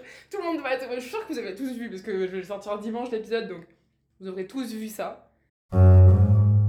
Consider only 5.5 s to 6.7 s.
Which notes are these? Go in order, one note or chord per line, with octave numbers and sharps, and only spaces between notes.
F#2
G#2